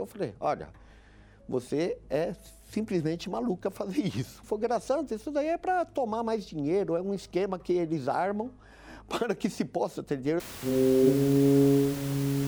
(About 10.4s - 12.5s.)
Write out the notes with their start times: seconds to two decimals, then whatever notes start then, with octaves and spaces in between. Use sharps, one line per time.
10.63 C3
11.05 C#3
11.91 C#3